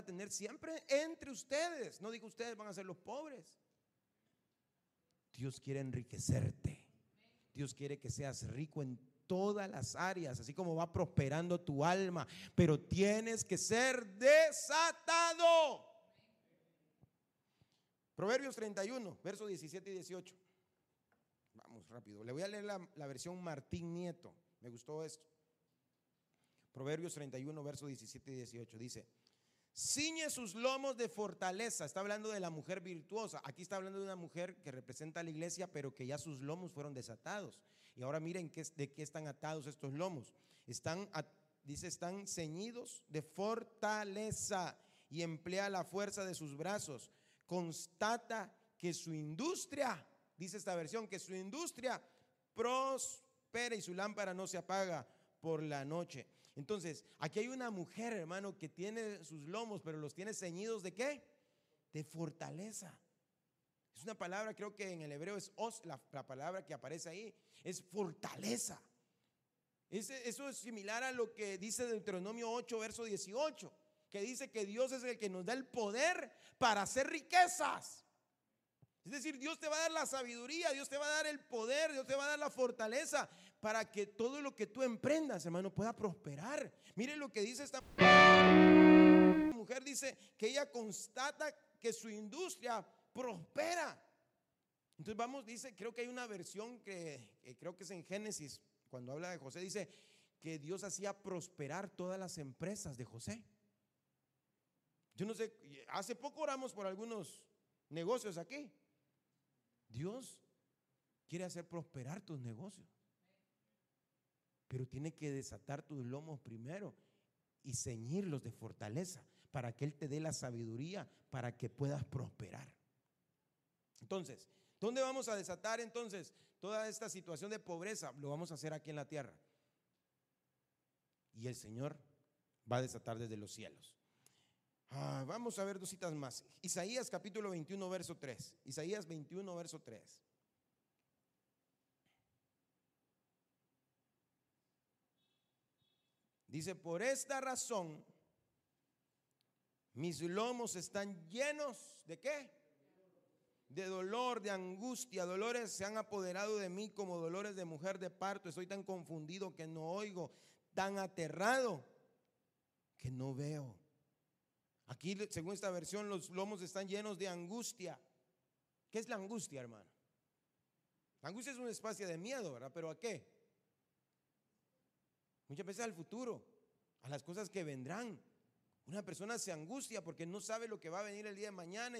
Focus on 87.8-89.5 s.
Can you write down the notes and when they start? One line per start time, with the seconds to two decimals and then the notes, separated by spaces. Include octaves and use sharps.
88.01 F#3 D5 E5 F#5
88.50 D#4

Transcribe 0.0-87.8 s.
tener siempre entre ustedes. No digo ustedes van a ser los pobres. Dios quiere enriquecerte. Dios quiere que seas rico en todas las áreas, así como va prosperando tu alma. Pero tienes que ser desatado. Proverbios 31, versos 17 y 18. Vamos rápido. Le voy a leer la, la versión Martín Nieto. Me gustó esto. Proverbios 31, versos 17 y 18 dice, ciñe sus lomos de fortaleza. Está hablando de la mujer virtuosa. Aquí está hablando de una mujer que representa a la iglesia, pero que ya sus lomos fueron desatados. Y ahora miren de qué están atados estos lomos. Dice, están ceñidos de fortaleza y emplea la fuerza de sus brazos. Constata que su industria, dice esta versión, que su industria prospera y su lámpara no se apaga por la noche. Entonces, aquí hay una mujer, hermano, que tiene sus lomos, pero los tiene ceñidos de qué? De fortaleza. Es una palabra, creo que en el hebreo es os, la, palabra que aparece ahí, es fortaleza. eso es similar a lo que dice Deuteronomio 8, verso 18, que dice que Dios es el que nos da el poder para hacer riquezas. Es decir, Dios te va a dar la sabiduría, Dios te va a dar el poder, Dios te va a dar la fortaleza para que todo lo que tú emprendas, hermano, pueda prosperar. Mire lo que dice esta